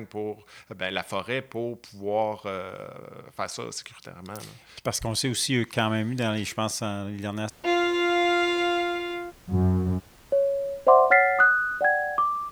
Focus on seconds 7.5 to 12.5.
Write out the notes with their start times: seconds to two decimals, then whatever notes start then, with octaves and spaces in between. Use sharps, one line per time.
7.65 F4 F5
9.49 F#2
10.32 C#5
10.87 C5 D5 E5 F#5 C6 D6
11.10 C#5 F#5 F6 A6 B6 C7
11.39 D#6 F#6
11.81 D5 F#5 G5 G#6
12.18 D6